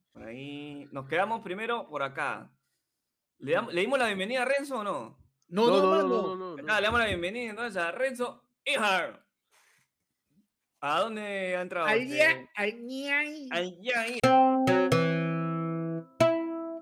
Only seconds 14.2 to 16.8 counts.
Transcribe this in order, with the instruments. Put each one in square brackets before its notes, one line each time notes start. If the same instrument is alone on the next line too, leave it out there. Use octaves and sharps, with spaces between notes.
[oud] C4
F#3
E3
E4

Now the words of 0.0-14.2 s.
por ahí. Nos quedamos primero por acá. ¿Le, dam- ¿le dimos la bienvenida a Renzo o no? No, no, mano. no, no. Acá le damos la bienvenida entonces a Renzo Ijar. ¿A dónde ha entrado? Al este? día, al ñay. Ahí, ahí.